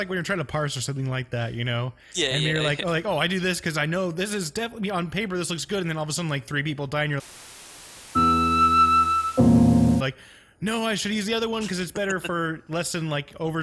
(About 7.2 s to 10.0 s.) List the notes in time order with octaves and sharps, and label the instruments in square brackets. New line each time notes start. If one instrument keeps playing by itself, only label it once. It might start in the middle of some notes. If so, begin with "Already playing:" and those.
[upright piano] E2 [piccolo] E6
[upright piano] E1 A#2 C4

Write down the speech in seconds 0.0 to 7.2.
Like when you're trying to parse or something like that, you know. Yeah, And yeah, you're like, yeah. oh, like, oh, I do this because I know this is definitely on paper. This looks good, and then all of a sudden, like three people die, and you're